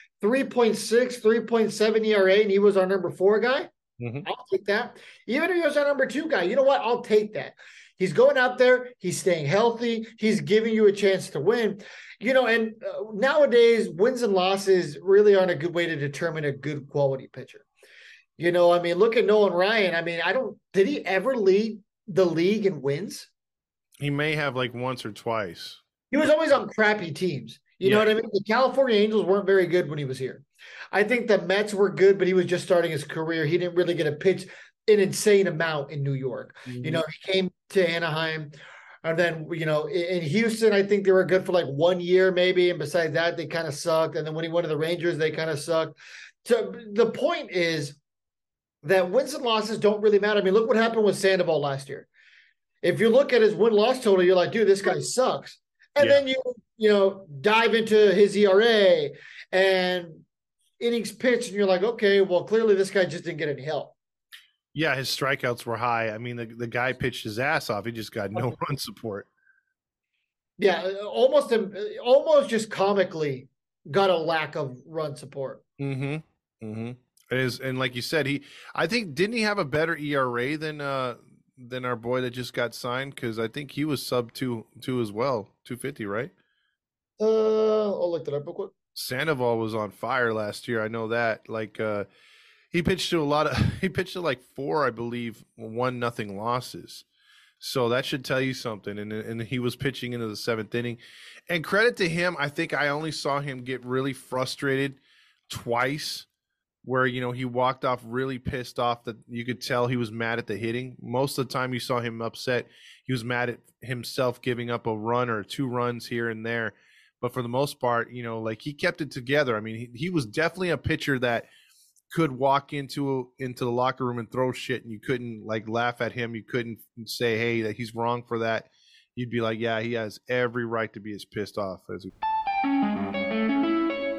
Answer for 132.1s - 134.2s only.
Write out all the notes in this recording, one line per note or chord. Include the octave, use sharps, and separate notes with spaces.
A5
G5
C#4
G#3
G2
C#5
A3
C#4
E4
C#5